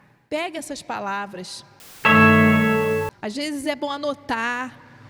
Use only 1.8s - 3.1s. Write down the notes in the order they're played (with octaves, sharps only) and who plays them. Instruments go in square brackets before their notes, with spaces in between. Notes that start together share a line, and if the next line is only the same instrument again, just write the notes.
[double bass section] G2 D#3 A3 [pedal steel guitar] A4 C#5 E5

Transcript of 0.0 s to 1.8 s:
pegue essas palavras